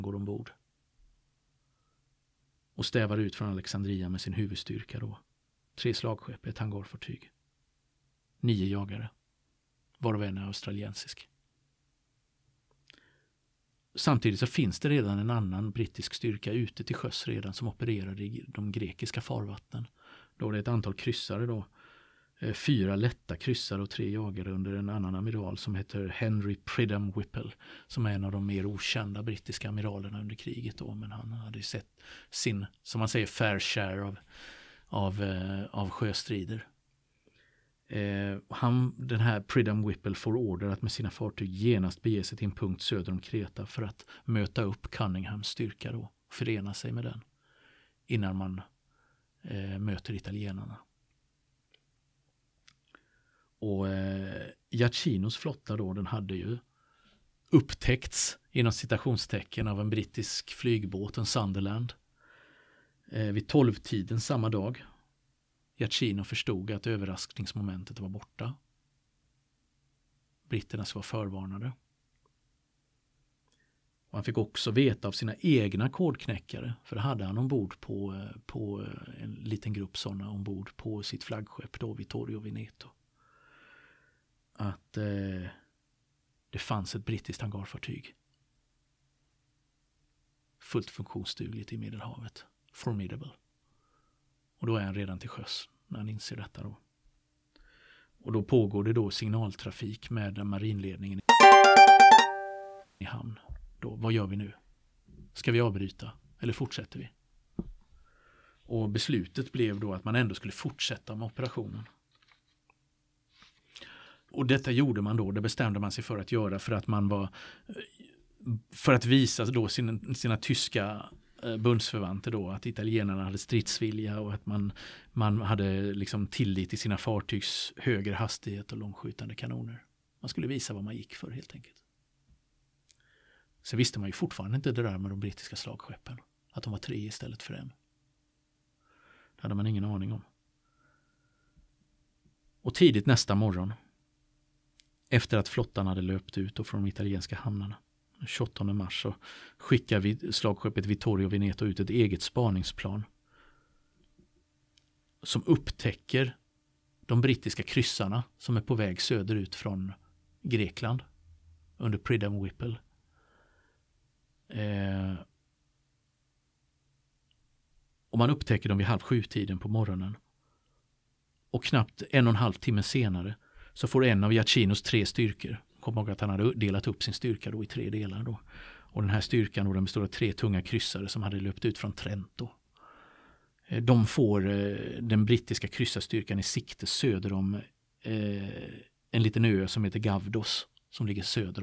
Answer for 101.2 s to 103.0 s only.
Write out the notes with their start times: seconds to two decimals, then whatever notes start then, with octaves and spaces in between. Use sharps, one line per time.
101.29 A#5
101.40 G4 D5 C6
101.52 C6
101.64 F5
101.76 G5
101.87 G5
102.00 G5
102.11 A5
102.18 A#5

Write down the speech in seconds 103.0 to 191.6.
i hamn. Då, vad gör vi nu? Ska vi avbryta eller fortsätter vi? Och beslutet blev då att man ändå skulle fortsätta med operationen. Och detta gjorde man då, det bestämde man sig för att göra för att man var för att visa då sina, sina tyska Eh, bundsförvanter då att italienarna hade stridsvilja och att man, man hade liksom tillit till sina fartygs högre hastighet och långskjutande kanoner. Man skulle visa vad man gick för helt enkelt. Sen visste man ju fortfarande inte det där med de brittiska slagskeppen. Att de var tre istället för en. Det hade man ingen aning om. Och tidigt nästa morgon, efter att flottan hade löpt ut och från de italienska hamnarna, 28 mars så skickar vi slagskeppet Vittorio Veneto ut ett eget spaningsplan. Som upptäcker de brittiska kryssarna som är på väg söderut från Grekland under Pridham Whipple. Eh, och man upptäcker dem vid halv sju-tiden på morgonen. Och knappt en och en halv timme senare så får en av Giacinos tre styrkor Kom ihåg att han hade delat upp sin styrka då i tre delar. Då. Och den här styrkan då, den består av tre tunga kryssare som hade löpt ut från Trento. Eh, de får eh, den brittiska kryssarstyrkan i sikte söder om eh, en liten ö som heter Gavdos som ligger söder